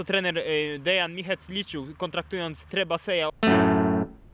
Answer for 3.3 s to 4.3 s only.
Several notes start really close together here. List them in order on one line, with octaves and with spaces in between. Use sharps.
A3 F#2 A2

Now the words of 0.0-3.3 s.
trener e, Dejan Michec liczył, kontraktując Tre Baseja.